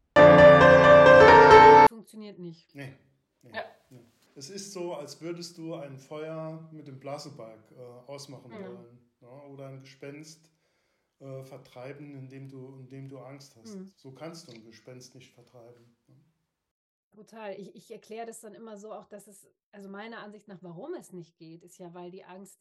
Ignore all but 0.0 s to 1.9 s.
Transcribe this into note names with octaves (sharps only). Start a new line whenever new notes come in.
F2 D3 F3 D5
D5
C5
D5
C5
A4
A#4
A4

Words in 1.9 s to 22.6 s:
funktioniert nicht. Nee. nee, ja. nee. Es ist so, als würdest du ein Feuer mit dem Blasebalg äh, ausmachen mhm. wollen. Ja, oder ein Gespenst äh, vertreiben, indem du, indem du Angst hast. Mhm. So kannst du ein Gespenst nicht vertreiben. Ja. Total. Ich, ich erkläre das dann immer so auch, dass es, also meiner Ansicht nach, warum es nicht geht, ist ja, weil die Angst